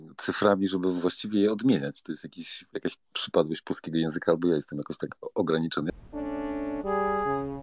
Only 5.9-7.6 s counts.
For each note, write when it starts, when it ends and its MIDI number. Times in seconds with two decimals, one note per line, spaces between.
6.14 6.82 57
6.14 6.82 61
6.14 6.82 62
6.84 7.20 55
6.84 7.42 68
7.25 7.58 49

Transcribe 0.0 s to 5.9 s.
cyframi, żeby właściwie je odmieniać. To jest jakiś, jakaś przypadłość polskiego języka, albo ja jestem jakoś tak ograniczony.